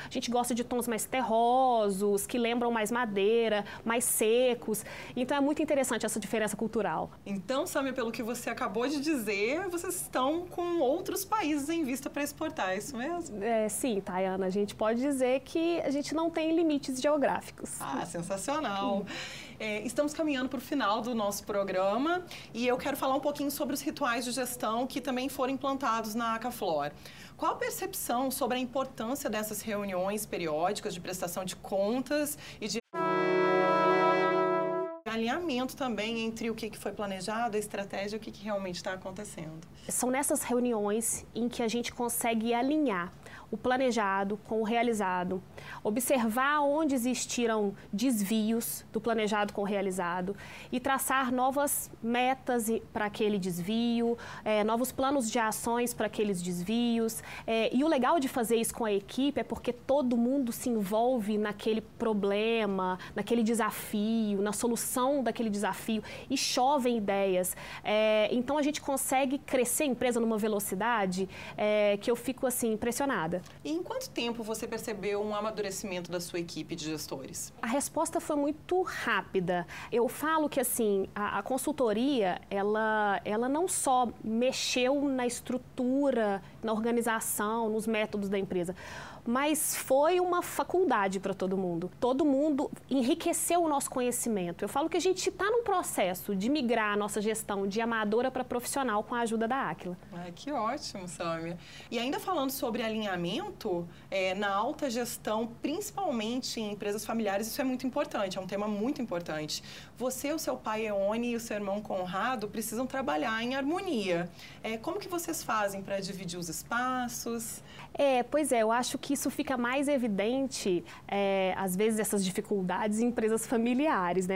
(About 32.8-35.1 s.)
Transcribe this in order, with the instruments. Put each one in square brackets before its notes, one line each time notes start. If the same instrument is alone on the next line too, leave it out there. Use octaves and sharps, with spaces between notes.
[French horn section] D#3 F#3 [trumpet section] E4 [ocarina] F#4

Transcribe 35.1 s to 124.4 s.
alinhamento também entre o que foi planejado, a estratégia e o que realmente está acontecendo? São nessas reuniões em que a gente consegue alinhar o planejado com o realizado, observar onde existiram desvios do planejado com o realizado e traçar novas metas para aquele desvio, é, novos planos de ações para aqueles desvios. É, e o legal de fazer isso com a equipe é porque todo mundo se envolve naquele problema, naquele desafio, na solução daquele desafio e chovem ideias. É, então a gente consegue crescer a empresa numa velocidade é, que eu fico assim impressionada. E em quanto tempo você percebeu um amadurecimento da sua equipe de gestores? A resposta foi muito rápida. Eu falo que assim a, a consultoria ela ela não só mexeu na estrutura, na organização, nos métodos da empresa mas foi uma faculdade para todo mundo. Todo mundo enriqueceu o nosso conhecimento. Eu falo que a gente está num processo de migrar a nossa gestão de amadora para profissional com a ajuda da Aquila. Que ótimo, Samia. E ainda falando sobre alinhamento, é, na alta gestão, principalmente em empresas familiares, isso é muito importante, é um tema muito importante. Você, o seu pai Eone e o seu irmão Conrado precisam trabalhar em harmonia. É, como que vocês fazem para dividir os espaços? É, pois é, eu acho que isso fica mais evidente, é, às vezes, essas dificuldades em empresas familiares, né?